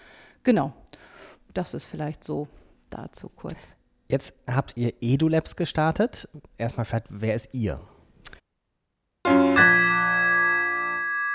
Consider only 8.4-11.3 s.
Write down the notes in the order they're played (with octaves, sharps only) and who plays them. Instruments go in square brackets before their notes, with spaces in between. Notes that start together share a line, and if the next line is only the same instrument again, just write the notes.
[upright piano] F#2 C#4 F4
[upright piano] A#1 F#6 A6 [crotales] D6 G#6 B6